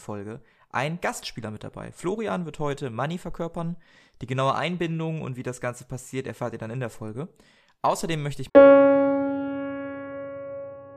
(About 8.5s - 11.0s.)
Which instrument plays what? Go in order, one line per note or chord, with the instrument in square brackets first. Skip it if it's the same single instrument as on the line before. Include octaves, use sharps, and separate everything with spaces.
[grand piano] C#4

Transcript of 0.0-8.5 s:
Folge einen Gastspieler mit dabei. Florian wird heute Money verkörpern. Die genaue Einbindung und wie das Ganze passiert, erfahrt ihr dann in der Folge. Außerdem möchte ich